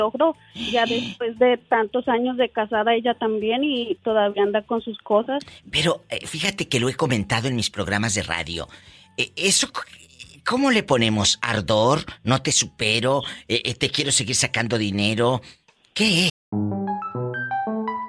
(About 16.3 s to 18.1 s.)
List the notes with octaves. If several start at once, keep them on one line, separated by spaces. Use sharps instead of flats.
G#2
G3
G#5
E6
B2
G6
G5
A3
B5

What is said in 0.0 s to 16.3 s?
ojo, ya después de tantos años de casada ella también y todavía anda con sus cosas. Pero eh, fíjate que lo he comentado en mis programas de radio. Eh, eso ¿Cómo le ponemos? ¿Ardor? ¿No te supero? Eh, ¿Te quiero seguir sacando dinero? ¿Qué